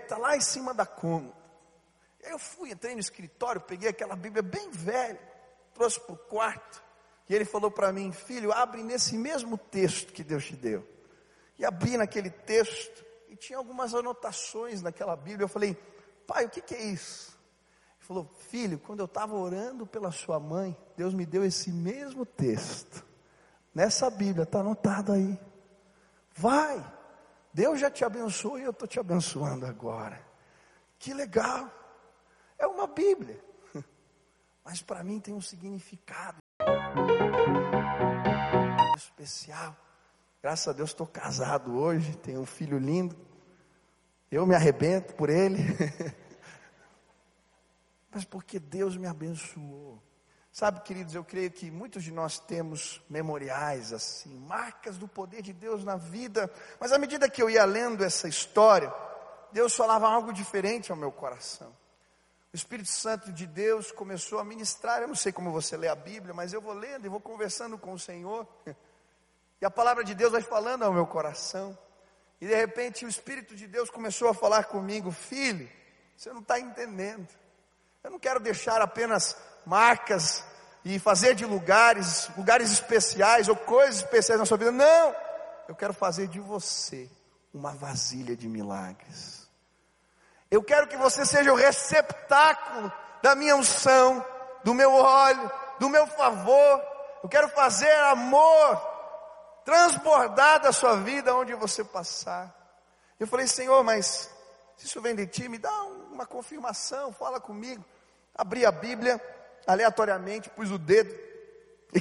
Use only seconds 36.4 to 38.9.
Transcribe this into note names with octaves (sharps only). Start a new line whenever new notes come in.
D#5
C#2 C#5
C#3 F#3 B4
A#4
C#2 G#4
B4
A#4
C#3 F#3
B4
C#2
B2 F#3
C#2
B2 F#3
A#5